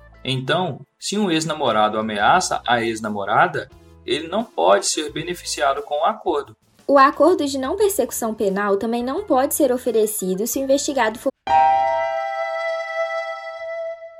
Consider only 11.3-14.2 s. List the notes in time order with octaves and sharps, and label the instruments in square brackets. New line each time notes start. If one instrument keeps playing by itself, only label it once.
[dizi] E5 [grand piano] G5 A#5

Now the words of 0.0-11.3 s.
Então, se um ex-namorado ameaça a ex-namorada, ele não pode ser beneficiado com o acordo. O acordo de não persecução penal também não pode ser oferecido se o investigado for